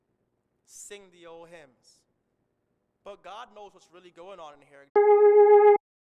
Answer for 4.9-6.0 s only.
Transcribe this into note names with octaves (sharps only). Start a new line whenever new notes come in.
G#4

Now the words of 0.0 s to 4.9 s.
sing the old hymns. But God knows what's really going on in here.